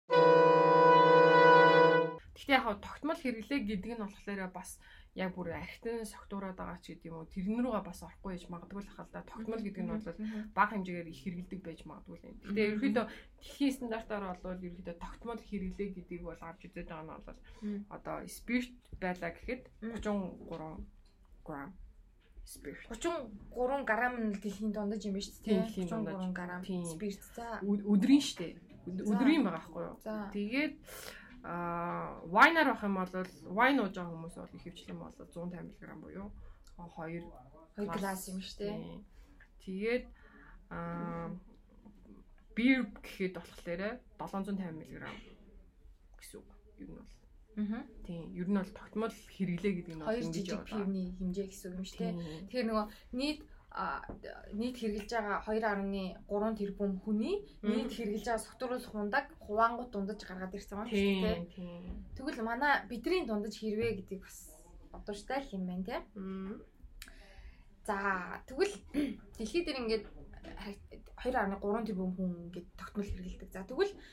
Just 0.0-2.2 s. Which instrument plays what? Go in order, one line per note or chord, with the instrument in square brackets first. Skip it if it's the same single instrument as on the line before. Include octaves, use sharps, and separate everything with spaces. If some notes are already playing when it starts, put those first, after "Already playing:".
[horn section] D#3 E3 F#3 B4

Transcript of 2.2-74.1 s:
Гэхдээ яг тогтмол хэрэглээ гэдэг нь болохоор бас яг бүр архитын согтуураад байгаа ч гэдэг юм уу тэрэн рүүгээ бас орохгүй байж магадгүй л хал да тогтмол гэдэг нь бол бага хэмжээгээр их хэрэгэлдэг байж магадгүй л юм. Гэтэ ерөөхдөө дэлхийн стандартаар бол ерөөхдөө тогтмол хэрэглээ гэдгийг бол авч үзээд байгаа нь бол одоо спирт байлаа гэхэд 33 грамм. Спирт 33 грамм нь дэлхийн дундаж юм биш үү? 33 грамм спирт за. Өдрийн штэ. Өдрийн байгаа байхгүй юу? Тэгээд Аа вайнаар авах юм бол вайн ууж байгаа хүмүүс бол их хвчлэн бол 150 мг буюу 2 2 глас юм шүү дээ. Тэгээд аа бир гэхэд болохоор 750 мг гэсэн үг. Ер нь бол. Аа. Тийм. Ер нь бол тогтмол хэрэглээ гэдэг нь бол ингэж яваа. 2 жижиг хэмжээ гэсэн үг юм шүү дээ. Тэгэхээр нөгөө нийт нийт хэрглэж байгаа 2.3 тэрбум хүний нийт хэрглэж байгаа согтууруулах хундаг хуваангууд дундаж гаргаад ирсэн байна шүү дээ. Тэгвэл манай бидний дундаж хэрвээ гэдэг бас бодвочтой л юм байна тийм. За тэгвэл дэлхий дээр ингээд 2.3 тэрбум хүн ингээд тогтмол хэрэгэлдэг. За тэгвэл